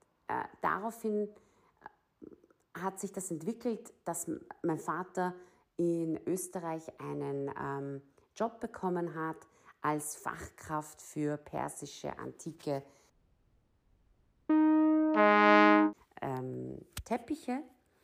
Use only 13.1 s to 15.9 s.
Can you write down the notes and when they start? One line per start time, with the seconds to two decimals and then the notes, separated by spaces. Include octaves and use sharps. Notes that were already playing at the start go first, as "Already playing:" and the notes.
14.49 D#4
15.16 G#3